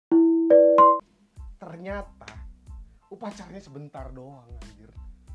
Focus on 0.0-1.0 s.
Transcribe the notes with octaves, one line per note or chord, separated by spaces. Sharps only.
E4
B4 D5
C6